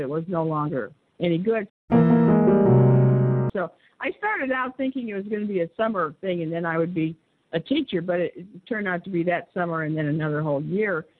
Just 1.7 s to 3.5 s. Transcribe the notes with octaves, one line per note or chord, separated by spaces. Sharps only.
E3 A#3
A#3
G#3
G3
C3 F#3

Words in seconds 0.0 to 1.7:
it was no longer any good.